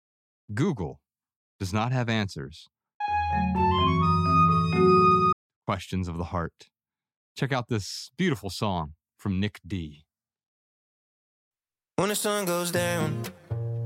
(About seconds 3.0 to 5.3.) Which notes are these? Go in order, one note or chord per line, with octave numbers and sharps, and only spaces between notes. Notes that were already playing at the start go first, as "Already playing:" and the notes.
Already playing: G#5
E2
C#3 F#3 A3
F#2 A5
C6
E3 C4
C#6
F#2 D#6
E3 C4
A2 D#6
F#3 A3 C4 F#4
A2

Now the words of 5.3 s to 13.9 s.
questions of the heart. Check out this beautiful song from Nic D. When the sun goes down,